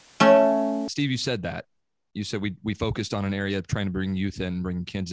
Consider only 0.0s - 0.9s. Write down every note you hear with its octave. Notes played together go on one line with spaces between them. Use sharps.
A3 C#4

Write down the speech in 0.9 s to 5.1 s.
Steve, you said that. You said we we focused on an area trying to bring youth in, bring kids